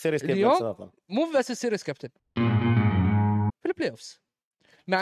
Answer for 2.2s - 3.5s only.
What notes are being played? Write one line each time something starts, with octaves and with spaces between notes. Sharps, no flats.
A#2
G#2
A#2
G#2
F#2
G#2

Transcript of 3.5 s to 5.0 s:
في ال playoffs. مع